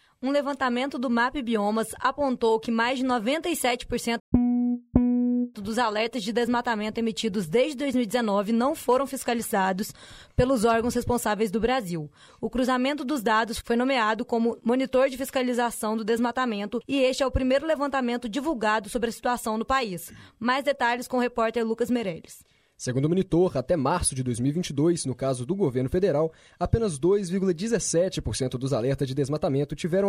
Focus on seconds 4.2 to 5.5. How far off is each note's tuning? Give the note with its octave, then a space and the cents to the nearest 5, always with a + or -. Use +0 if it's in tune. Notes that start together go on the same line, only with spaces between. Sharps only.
B3 -25
B3 -15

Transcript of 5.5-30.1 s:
dos alertas de desmatamento emitidos desde 2019 não foram fiscalizados pelos órgãos responsáveis do Brasil. O cruzamento dos dados foi nomeado como monitor de fiscalização do desmatamento e este é o primeiro levantamento divulgado sobre a situação no país. Mais detalhes com o repórter Lucas Meirelles. Segundo o monitor, até março de 2022, no caso do governo federal, apenas 2,17% dos alertas de desmatamento tiveram